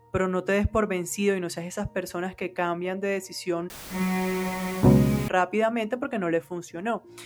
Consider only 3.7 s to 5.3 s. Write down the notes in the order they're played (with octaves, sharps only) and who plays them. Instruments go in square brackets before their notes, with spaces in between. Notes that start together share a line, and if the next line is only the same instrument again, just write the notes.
[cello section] F#3
[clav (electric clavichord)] C#2 B2 F#3 B3 [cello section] G#3